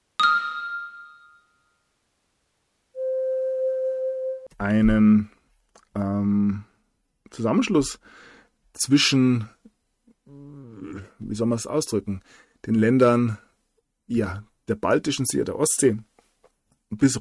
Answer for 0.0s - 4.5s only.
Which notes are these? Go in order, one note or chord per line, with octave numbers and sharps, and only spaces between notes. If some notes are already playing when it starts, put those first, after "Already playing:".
D#6 F6
C5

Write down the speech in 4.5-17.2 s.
einen ähm, Zusammenschluss zwischen wie soll man es ausdrücken, den Ländern ja, der Baltischen See, der Ostsee bis